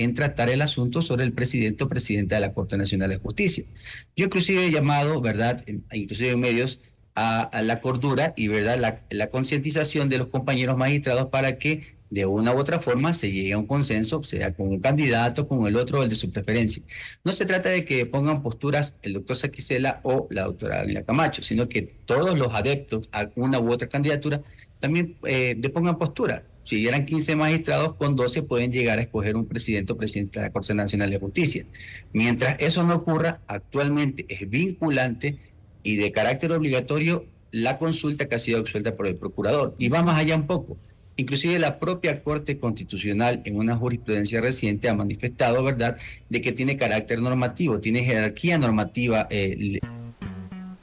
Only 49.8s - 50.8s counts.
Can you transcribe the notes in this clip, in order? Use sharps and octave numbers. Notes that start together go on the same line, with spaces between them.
A#2
F#2 F#3 G3
F#3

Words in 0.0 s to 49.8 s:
en tratar el asunto sobre el presidente o presidenta de la Corte Nacional de Justicia. Yo inclusive he llamado, ¿verdad?, inclusive en medios, a, la cordura y, ¿verdad?, la concientización de los compañeros magistrados para que de una u otra forma se llegue a un consenso, sea con un candidato, con el otro, el de su preferencia. No se trata de que pongan posturas el doctor Saquicela o la doctora Daniela Camacho, sino que todos los adeptos a una u otra candidatura también eh, depongan postura. Si eran 15 magistrados, con 12 pueden llegar a escoger un presidente o presidente de la Corte Nacional de Justicia. Mientras eso no ocurra, actualmente es vinculante y de carácter obligatorio la consulta que ha sido absuelta por el procurador. Y va más allá un poco. Inclusive la propia Corte Constitucional en una jurisprudencia reciente ha manifestado, ¿verdad?, de que tiene carácter normativo, tiene jerarquía normativa eh,